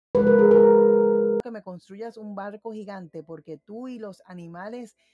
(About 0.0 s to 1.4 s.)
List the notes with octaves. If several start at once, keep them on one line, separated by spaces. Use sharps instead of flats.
C#3 F3 G#3 B4
A#4
G#4
A#4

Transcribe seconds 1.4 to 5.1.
que me construyas un barco gigante porque tú y los animales,